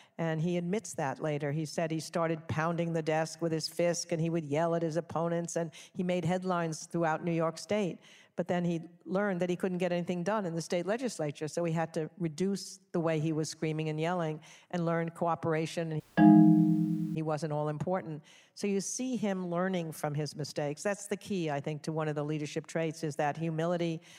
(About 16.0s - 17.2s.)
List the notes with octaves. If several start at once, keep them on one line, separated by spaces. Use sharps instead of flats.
E3 F3 G#3 D#4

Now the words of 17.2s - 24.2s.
he wasn't all important. So you see him learning from his mistakes. That's the key, I think, to one of the leadership traits is that humility